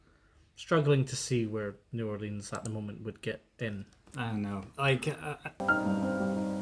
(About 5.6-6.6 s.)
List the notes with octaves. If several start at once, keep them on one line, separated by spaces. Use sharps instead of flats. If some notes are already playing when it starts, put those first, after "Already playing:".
Already playing: G2 G3 C4
D#4 F6
G2
C4
G3
D#4